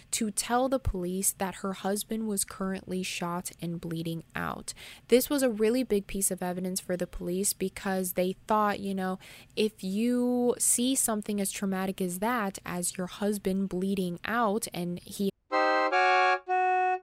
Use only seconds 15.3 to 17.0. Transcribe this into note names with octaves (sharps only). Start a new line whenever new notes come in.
D#4 G4 C5 C6 E6
F#4 C#5 G#5 C#6 D6 F6
F#4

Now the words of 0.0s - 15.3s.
to tell the police that her husband was currently shot and bleeding out. This was a really big piece of evidence for the police because they thought, you know, if you see something as traumatic as that, as your husband bleeding out and he